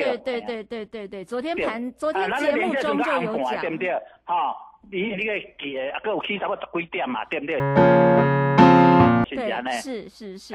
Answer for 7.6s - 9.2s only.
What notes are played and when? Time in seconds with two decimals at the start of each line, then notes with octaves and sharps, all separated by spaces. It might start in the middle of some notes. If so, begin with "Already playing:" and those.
Already playing: C#3
7.76 F3 A#3 C#4
8.17 C#3
8.58 F3 C4
9.00 A#2